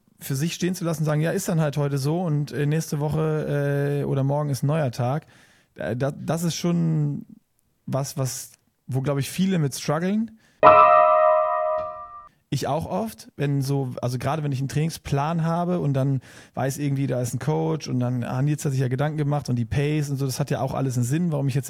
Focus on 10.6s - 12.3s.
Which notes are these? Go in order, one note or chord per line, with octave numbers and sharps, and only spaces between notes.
D#5 F5 B5 C6 D6 E6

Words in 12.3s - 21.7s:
Ich auch oft, wenn so, also gerade wenn ich einen Trainingsplan habe und dann weiß irgendwie, da ist ein Coach und dann, ah, Nils hat sich ja Gedanken gemacht und die Pace und so, das hat ja auch alles einen Sinn, warum ich jetzt